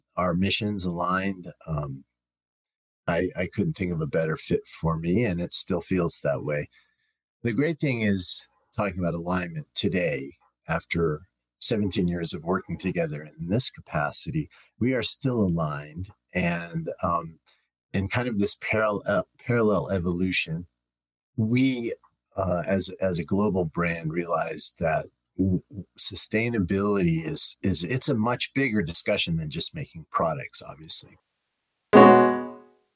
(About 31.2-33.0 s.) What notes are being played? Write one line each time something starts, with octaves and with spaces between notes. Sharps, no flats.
G#3 B3 F#4 C#5